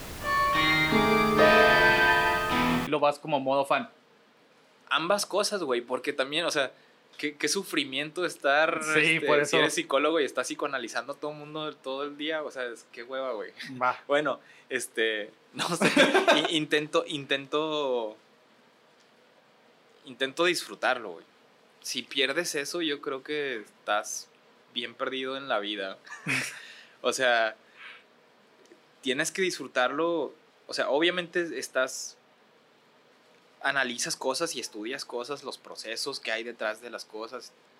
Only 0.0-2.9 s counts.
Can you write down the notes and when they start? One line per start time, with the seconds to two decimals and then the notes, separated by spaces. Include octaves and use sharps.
0.22 D5 C#6
0.55 D#3 A#6 C7
0.92 A3 G#4 D6
1.39 F4 A4 B4 D#5 E5 A5 G6
2.51 B2 E3